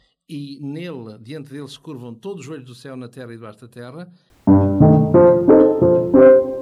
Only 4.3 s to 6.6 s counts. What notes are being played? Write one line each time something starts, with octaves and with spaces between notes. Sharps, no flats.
G2
D#3 A3
F3
C4 D#4 A4
F3
C4 G4 C5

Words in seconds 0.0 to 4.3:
e nele, diante dele, se curvam todos os joelhos do céu, na terra e debaixo da terra,